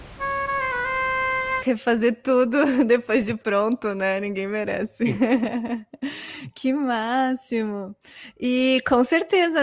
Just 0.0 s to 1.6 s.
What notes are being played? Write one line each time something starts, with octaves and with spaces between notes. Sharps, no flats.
C#5
C#5
C5
B4
C5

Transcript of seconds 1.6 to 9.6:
refazer tudo depois de pronto, né? Ninguém merece. que máximo. E com certeza,